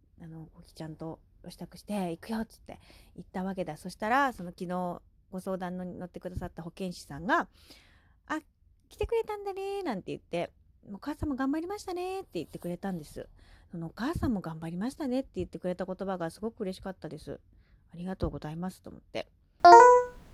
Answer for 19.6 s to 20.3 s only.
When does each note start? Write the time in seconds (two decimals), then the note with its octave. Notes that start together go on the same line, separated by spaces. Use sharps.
19.65 F4
19.72 A#4
19.80 B4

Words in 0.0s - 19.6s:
あの、コキちゃんと支度して、行くよっつって行ったわけだ。そしたら、その昨日ご相談に乗ってくださった保健師さんが、来てくれたんだねなんて言って、お母さんも頑張りましたねって言ってくれたんです。そのお母さんも頑張りましたねって言ってくれた言葉がすごく嬉しかったです。ありがとうございますと思って。